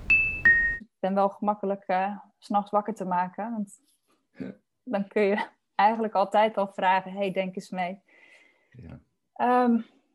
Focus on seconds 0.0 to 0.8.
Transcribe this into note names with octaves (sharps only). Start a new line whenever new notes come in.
E7
A#6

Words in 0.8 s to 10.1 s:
ik ben wel gemakkelijk uh, s'nachts wakker te maken. Want dan kun je eigenlijk altijd al vragen, hey, denk eens mee. Ja. Um,